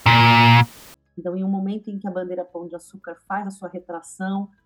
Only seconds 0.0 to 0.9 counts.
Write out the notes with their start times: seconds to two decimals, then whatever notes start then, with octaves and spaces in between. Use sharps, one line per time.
0.06 A#2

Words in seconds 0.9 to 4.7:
Então, em um momento em que a bandeira Pão de Açúcar faz a sua retração,